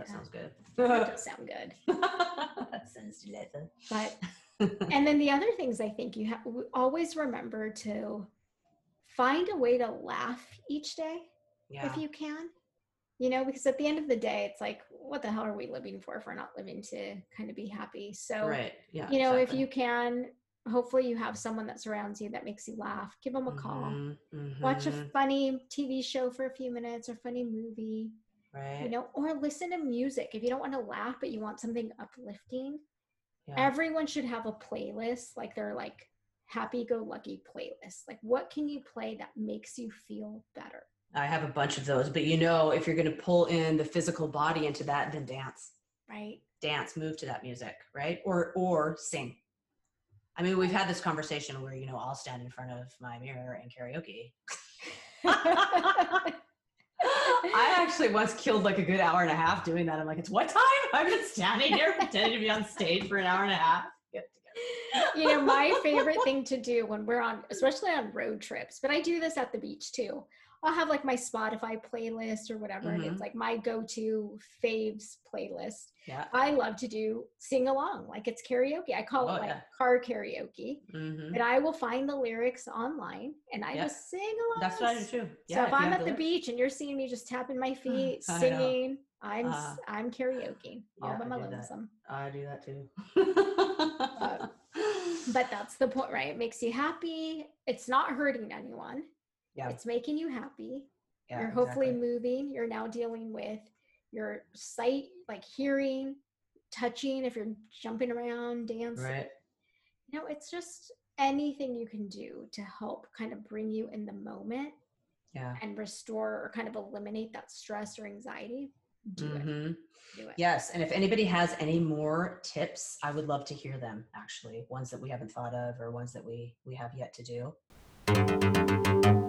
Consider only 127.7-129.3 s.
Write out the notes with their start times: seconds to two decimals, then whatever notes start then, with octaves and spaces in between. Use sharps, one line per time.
128.08 G#2
128.15 G2
128.28 F2
128.42 G2
128.55 F2
128.68 G2
128.85 G2
129.03 G#2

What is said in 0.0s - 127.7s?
That yeah. sounds good. That does sound good. That sounds delightful but and then the other things i think you have always remember to find a way to laugh each day yeah. if you can you know because at the end of the day it's like what the hell are we living for if we're not living to kind of be happy? So right. Yeah you know exactly. if you can hopefully you have someone that surrounds you that makes you laugh. Give them a call. Mm-hmm, mm-hmm. watch a funny tv show for a few minutes or funny movie right. you know or listen to music. If you don't want to laugh but you want something uplifting yeah. everyone should have a playlist like they're like happy go lucky playlist. Like what can you play that makes you feel better I have a bunch of those, but you know, if you're going to pull in the physical body into that, then dance. Right. Dance, move to that music, right? Or or sing. I mean, we've had this conversation where you know I'll stand in front of my mirror and karaoke. I actually once killed like a good hour and a half doing that. I'm like, it's what time? I've been standing here pretending to be on stage for an hour and a half. you know, my favorite thing to do when we're on, especially on road trips, but I do this at the beach too. I'll have like my Spotify playlist or whatever, mm-hmm. and it's mm-hmm. like my go-to faves playlist. Yeah. I love to do sing along, like it's karaoke. I call oh, it like yeah. car karaoke. Mm-hmm. But I will find the lyrics online and I just sing along. That's what I do too. Yeah, so if, I'm at the, beach and you're seeing me just tapping my feet, singing, I'm uh, I'm karaoke all by my lonesome. I do that too. but, but that's the point, right? It makes you happy. It's not hurting anyone yeah. It's making you happy. Yeah, you're hopefully exactly. moving. You're now dealing with your sight, like hearing, touching, if you're jumping around, dancing. Right. You know, it's just anything you can do to help kind of bring you in the moment yeah. and restore or kind of eliminate that stress or anxiety. Do, mm-hmm. it. do it. Yes. And if anybody has any more tips, I would love to hear them actually. Ones that we haven't thought of or ones that we we have yet to do.